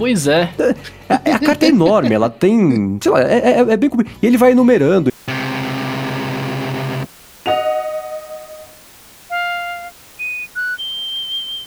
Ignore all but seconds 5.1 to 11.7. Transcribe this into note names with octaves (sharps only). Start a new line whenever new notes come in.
C#2 C3
D#5 F#5 F7
F5
D#7
F#6
G7